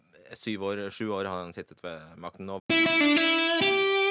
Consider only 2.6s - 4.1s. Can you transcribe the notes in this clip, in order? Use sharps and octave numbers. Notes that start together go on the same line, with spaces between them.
E4
E4
D4
E4
G4